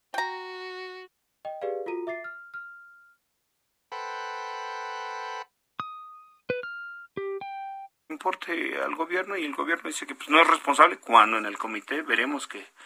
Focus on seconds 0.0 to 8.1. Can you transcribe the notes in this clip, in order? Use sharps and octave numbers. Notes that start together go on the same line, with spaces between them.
F#4 G5 A#5
D#5 G5
G4 G#4 B4 D5 F5
F4 F#4 A4 A#5 D#7
E5 D6 A6 C7
F6
F6
A4 B4 C5 F#5 G5 B5
D#6
B4
F6
G4
G5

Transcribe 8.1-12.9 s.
importe al gobierno, y el gobierno dice que pues no es responsable, cuando en el comité veremos que,